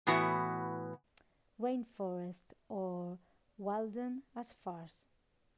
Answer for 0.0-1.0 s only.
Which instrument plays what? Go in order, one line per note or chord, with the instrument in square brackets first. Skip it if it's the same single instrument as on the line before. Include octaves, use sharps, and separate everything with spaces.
[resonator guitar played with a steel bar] A2 E3 B3 F#4